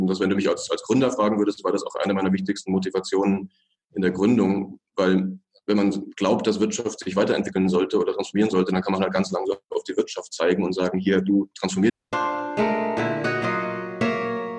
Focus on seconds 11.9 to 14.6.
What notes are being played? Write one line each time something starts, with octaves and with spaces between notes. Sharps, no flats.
D4 F4 C5
G#3 A3 A#4
A#2 D3 E4
F#4 C#5 D#5 F#5
F#3 A#3 F4 D#5
A#3 A#4 C#5 E5